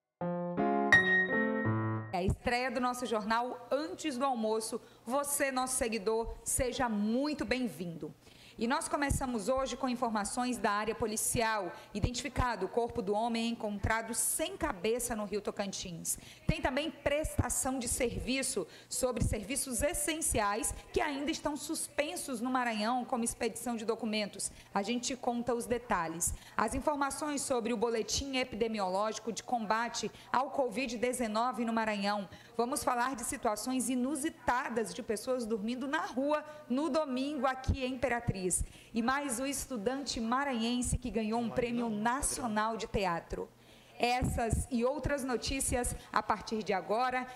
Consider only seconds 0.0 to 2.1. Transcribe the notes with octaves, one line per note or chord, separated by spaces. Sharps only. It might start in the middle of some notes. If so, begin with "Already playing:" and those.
F3
G#3 C#4 F4
F#3 A#6
A3 C4
A2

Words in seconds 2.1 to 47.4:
a estreia do nosso jornal antes do almoço. Você, nosso seguidor, seja muito bem-vindo. E nós começamos hoje com informações da área policial. Identificado o corpo do homem encontrado sem cabeça no Rio Tocantins. Tem também prestação de serviço sobre serviços essenciais que ainda estão suspensos no Maranhão, como expedição de documentos. A gente conta os detalhes. As informações sobre o boletim epidemiológico de combate ao Covid-19 no Maranhão. Vamos falar de situações inusitadas de pessoas dormindo na rua no domingo aqui em Imperatriz. Imperatriz. E mais o estudante maranhense que ganhou um prêmio nacional de teatro. Essas e outras notícias a partir de agora,